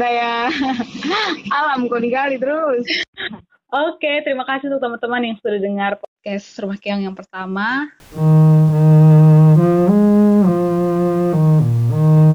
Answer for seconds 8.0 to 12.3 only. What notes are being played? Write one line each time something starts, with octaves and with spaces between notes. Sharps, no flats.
D#3
D#3
F3
G#3
F3
D#3
A#2
D#3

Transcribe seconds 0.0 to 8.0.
daya alam kok digali terus. Oke, terima kasih untuk teman-teman yang sudah dengar podcast Rumah Keong yang pertama